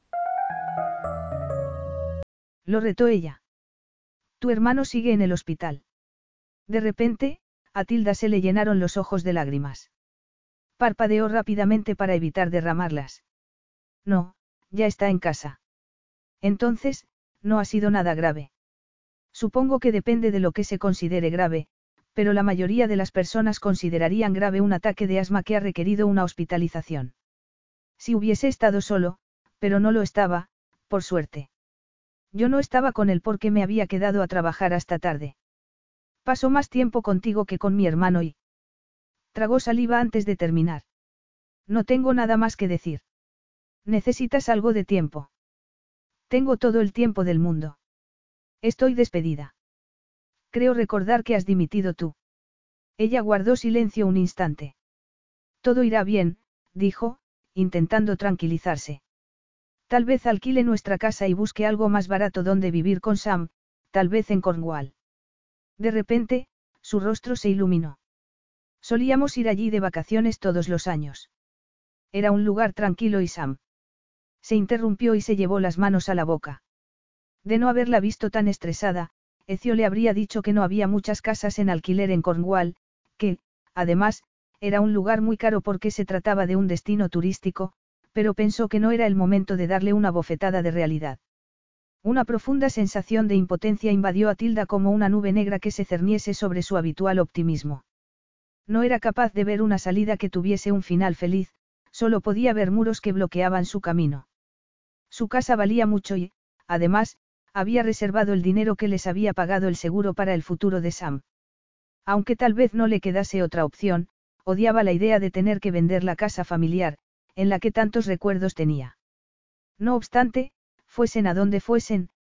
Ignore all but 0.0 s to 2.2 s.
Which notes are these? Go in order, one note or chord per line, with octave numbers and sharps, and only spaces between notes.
F5
F#5
G5
E3 F#5 G#5
F#5
E3 D#5 F5
E2 D5 E5
C#3 D#5
E5
C#5 D#5
E2
E2